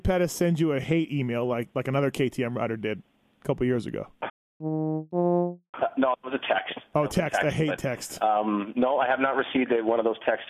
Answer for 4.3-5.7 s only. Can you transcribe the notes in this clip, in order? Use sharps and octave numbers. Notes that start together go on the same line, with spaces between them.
D#3
F3